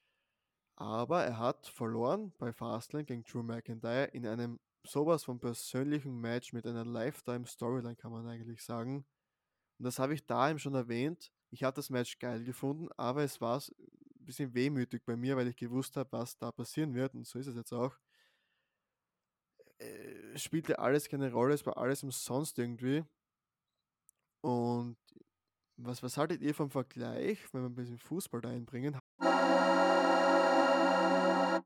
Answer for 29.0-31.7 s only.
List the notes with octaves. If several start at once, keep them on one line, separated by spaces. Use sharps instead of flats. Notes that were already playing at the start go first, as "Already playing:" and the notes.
F#3 C4 C#4 E4 A#5 F6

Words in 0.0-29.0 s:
aber er hat verloren bei Fastlane gegen Drew McIntyre in einem sowas von persönlichen Match mit einer Lifetime-Storyline, kann man eigentlich sagen. Und das habe ich da eben schon erwähnt. Ich habe das Match geil gefunden, aber es war bisschen wehmütig bei mir, weil ich gewusst habe, was da passieren wird. Und so ist es jetzt auch. Äh, spielte alles keine Rolle, es war alles umsonst irgendwie. Und was, was haltet ihr vom Vergleich, wenn wir ein bisschen Fußball da einbringen?